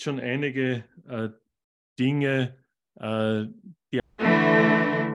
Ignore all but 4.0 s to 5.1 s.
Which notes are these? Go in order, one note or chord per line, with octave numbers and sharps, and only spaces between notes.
D3 E3 A3